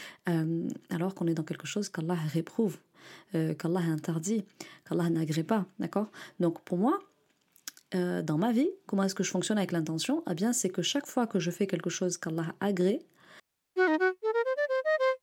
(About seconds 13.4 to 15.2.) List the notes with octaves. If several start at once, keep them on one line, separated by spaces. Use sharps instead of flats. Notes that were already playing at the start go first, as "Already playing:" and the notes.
F#4
D#4
F#4
A4
A#4
C5
D5
C5
D#5
C5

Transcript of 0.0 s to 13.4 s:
euh, alors qu'on est dans quelque chose qu'Allah réprouve, qu'Allah interdit, qu'Allah n'agrée pas, d'accord? Donc pour moi, euh, dans ma vie, comment est-ce que je fonctionne avec l'intention? Eh bien, c'est que chaque fois que je fais quelque chose qu'Allah agrée,